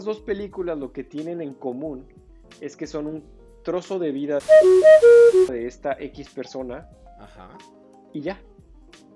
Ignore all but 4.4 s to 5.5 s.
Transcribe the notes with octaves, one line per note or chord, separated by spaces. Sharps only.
D#5
F#4
D#5
A#4
F#4